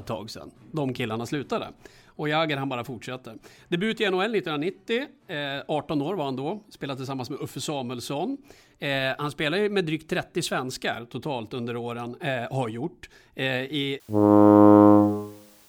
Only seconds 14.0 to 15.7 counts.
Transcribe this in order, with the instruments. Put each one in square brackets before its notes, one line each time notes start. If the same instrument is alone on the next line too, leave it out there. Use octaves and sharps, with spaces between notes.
[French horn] G#2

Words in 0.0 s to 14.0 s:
ett tag sedan de killarna slutade. Och Jagr han bara fortsätter. Debut i NHL 1990, eh, 18 år var han då, spelade tillsammans med Uffe Samuelsson. Eh, han spelade med drygt 30 svenskar totalt under åren, eh, har gjort. Eh, I